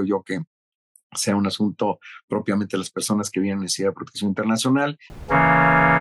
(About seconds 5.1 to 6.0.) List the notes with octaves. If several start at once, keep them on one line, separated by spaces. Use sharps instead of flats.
C#3 E3 A#3 C#4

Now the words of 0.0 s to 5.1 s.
yo que sea un asunto propiamente de las personas que vienen en necesidad de protección internacional,